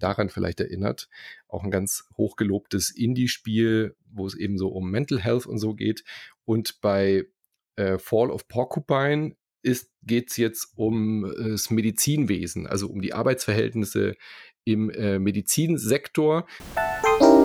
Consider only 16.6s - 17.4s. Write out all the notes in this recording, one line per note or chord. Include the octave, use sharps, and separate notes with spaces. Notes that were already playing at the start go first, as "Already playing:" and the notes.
E5 F#5 A5
A4 G5 C6 D#6
C#4 D#4 E4 G4 A#4